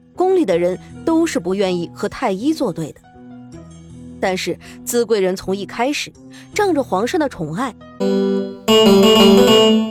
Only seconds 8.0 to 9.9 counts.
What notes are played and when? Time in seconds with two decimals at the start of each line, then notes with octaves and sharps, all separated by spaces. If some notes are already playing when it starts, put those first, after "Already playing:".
Already playing: G3 B3
8.68 A3
8.86 G3
9.03 A3
9.16 A3
9.20 G3
9.38 B3
9.47 A3